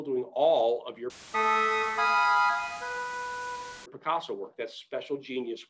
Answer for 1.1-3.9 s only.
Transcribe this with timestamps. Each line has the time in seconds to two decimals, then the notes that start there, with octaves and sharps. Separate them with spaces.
1.34 A3 A4 E5 D#6
1.98 F5 G#5 B5 D#6
2.81 B4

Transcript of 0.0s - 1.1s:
doing all of your